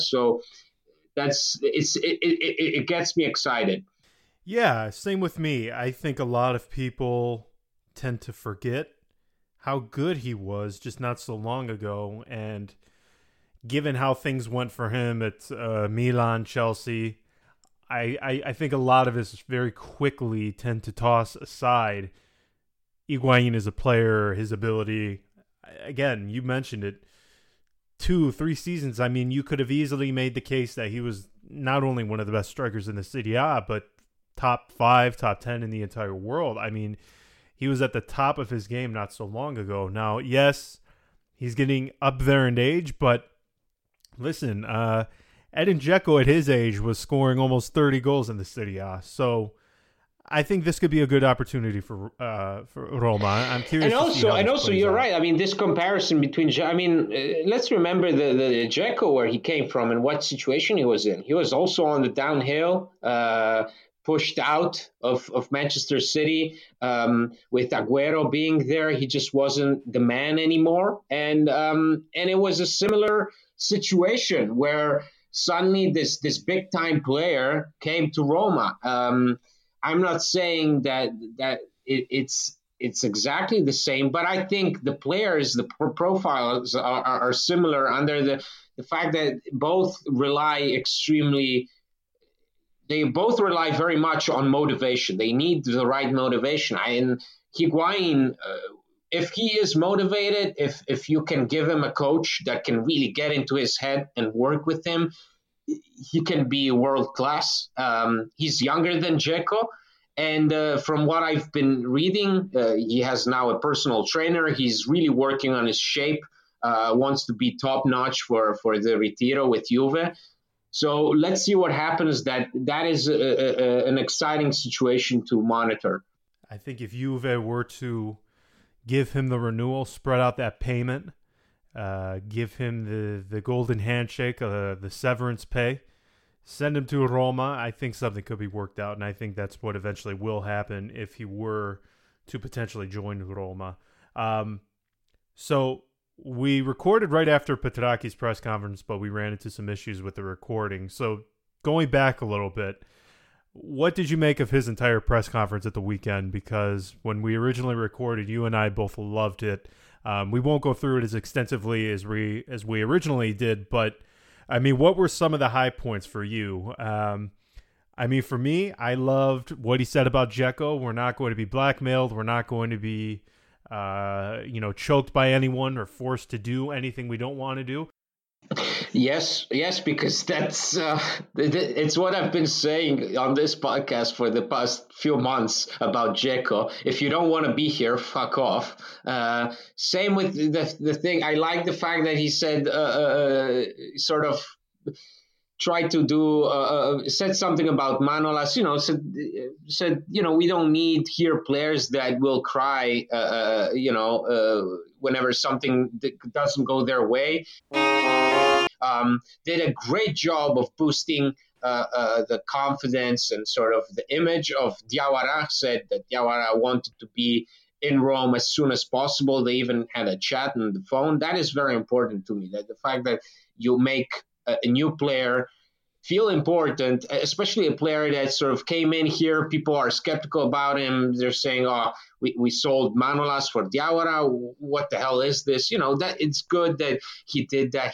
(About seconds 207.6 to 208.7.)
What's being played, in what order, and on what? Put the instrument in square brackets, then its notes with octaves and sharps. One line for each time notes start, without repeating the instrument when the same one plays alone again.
[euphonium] C#3 [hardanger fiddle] D#4
[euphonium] C3
[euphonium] C#3 [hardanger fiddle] F4